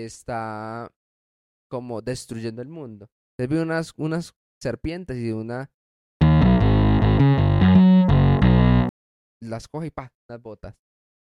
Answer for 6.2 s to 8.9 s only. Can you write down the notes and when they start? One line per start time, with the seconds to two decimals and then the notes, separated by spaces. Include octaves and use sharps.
6.21 D#2
6.42 B1
6.60 G#1
7.02 G#1
7.20 C#3
7.38 G1
7.61 F#2
7.75 F#3
8.09 F#1
8.42 B1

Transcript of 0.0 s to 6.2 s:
está como destruyendo el mundo. Entonces vi unas, unas serpientes y una